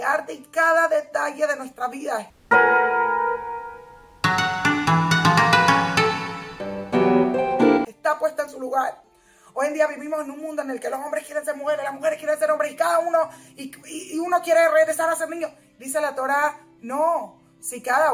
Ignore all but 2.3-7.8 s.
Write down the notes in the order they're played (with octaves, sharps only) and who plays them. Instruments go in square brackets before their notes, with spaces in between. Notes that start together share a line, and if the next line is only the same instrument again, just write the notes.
[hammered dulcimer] A#4 B4 F#5 G#5
[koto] F#3
F#5
D4
E3
F#5
F3
A#3
B4
C#4
A4
[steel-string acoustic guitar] G2
E2 F#3 B3 G4 C#5 E5
C5 G5
A#3 D4 E4 G4 A4 A#4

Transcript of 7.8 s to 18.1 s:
está puesta en su lugar. Hoy en día vivimos en un mundo en el que los hombres quieren ser mujeres, las mujeres quieren ser hombres y cada uno, y, uno quiere regresar a ser niño. Dice la Torah, no, si cada